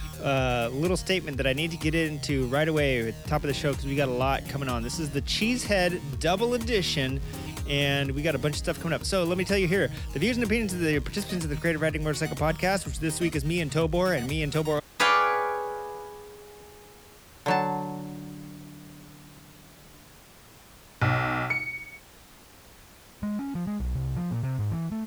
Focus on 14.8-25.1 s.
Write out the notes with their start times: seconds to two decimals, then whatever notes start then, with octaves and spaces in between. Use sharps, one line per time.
15.00 G#4 B4 C#5 D5 F5 G5
17.46 D3 F#3 A5
21.02 B1
21.50 C#7
23.23 G#3
23.39 C#4
23.55 F3
23.67 G#3
23.80 B1
23.95 C2
24.16 F3
24.31 A#2
24.44 C3
24.59 G#2
24.72 E3
24.92 A3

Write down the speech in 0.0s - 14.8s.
uh, little statement that I need to get into right away at the top of the show because we got a lot coming on. This is the Cheesehead Double Edition, and we got a bunch of stuff coming up. So let me tell you here the views and opinions of the participants of the Creative Writing Motorcycle Podcast, which this week is me and Tobor and me and Tobor